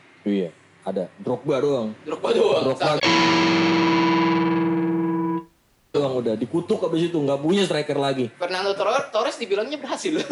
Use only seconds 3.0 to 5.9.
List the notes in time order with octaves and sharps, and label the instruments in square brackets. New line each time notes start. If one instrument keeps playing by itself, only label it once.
[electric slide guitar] F3 E4 A#4 C#5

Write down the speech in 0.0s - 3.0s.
Iya. Ada Drogba doang. Drogba doang. Drogba satu.